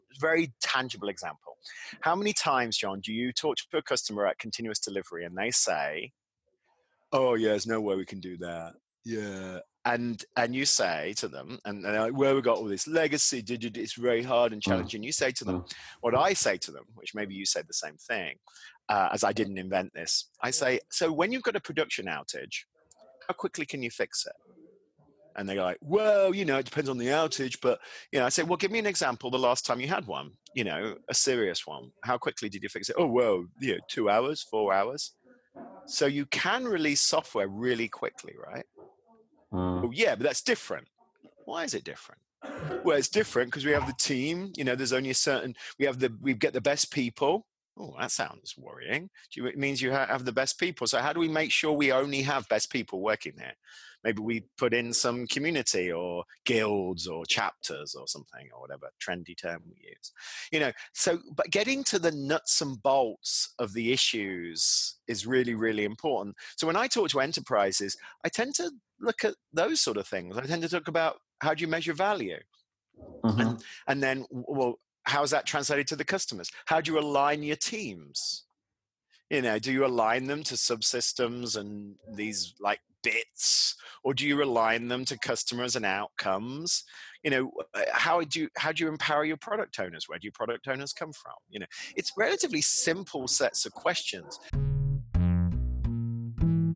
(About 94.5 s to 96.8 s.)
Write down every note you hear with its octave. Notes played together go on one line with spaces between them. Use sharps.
D#1 C#3
F2
B1 B2
A#2
G#2 E3